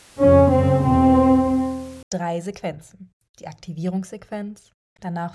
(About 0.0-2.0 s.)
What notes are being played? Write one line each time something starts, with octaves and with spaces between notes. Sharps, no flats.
F2 C#3 C#4
F#2 C#3 C4
E2 B2 C4